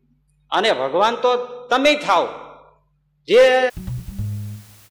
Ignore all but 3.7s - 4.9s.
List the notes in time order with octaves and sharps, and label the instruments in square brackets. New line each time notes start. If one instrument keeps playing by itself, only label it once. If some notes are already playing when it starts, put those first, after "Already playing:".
[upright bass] F#3
B2
F3
G3
G#2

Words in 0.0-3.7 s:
અને ભગવાન તો તમે થાવ જે